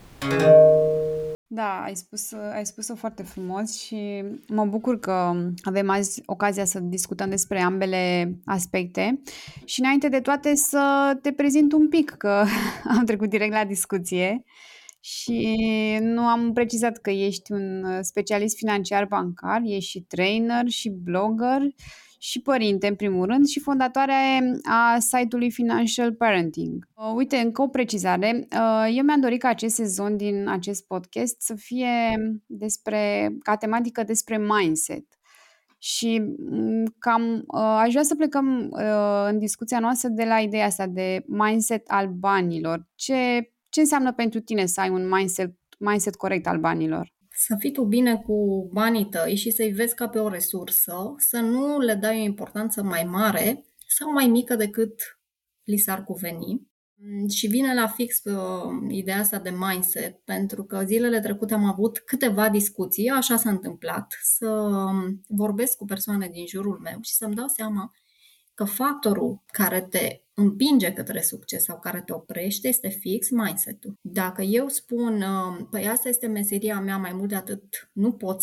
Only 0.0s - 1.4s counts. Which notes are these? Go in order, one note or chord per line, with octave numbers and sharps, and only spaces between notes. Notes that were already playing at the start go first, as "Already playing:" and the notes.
C#3
E3
D#3